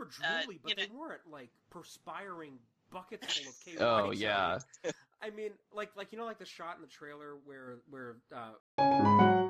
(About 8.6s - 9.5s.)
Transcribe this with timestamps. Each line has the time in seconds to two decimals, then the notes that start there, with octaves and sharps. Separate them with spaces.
8.78 C#4 G#5
8.91 G#5
8.99 G#2
9.05 B5
9.19 F#3 F#5